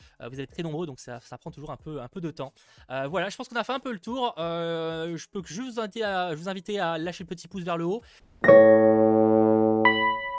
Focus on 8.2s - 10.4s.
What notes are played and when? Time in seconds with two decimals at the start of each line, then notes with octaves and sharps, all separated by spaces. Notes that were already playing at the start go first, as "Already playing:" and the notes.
8.44 A2 C#5 A#6
9.85 B5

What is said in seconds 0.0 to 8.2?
vous êtes très nombreux, donc ça, prend toujours un peu, un peu de temps. voilà, je pense qu'on a fait un peu le tour. je peux juste vous inviter à, vous à lâcher le petit pouce vers le haut,